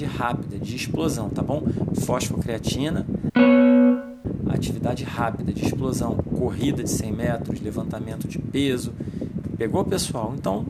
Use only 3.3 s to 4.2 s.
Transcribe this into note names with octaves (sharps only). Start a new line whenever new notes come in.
B3 C#5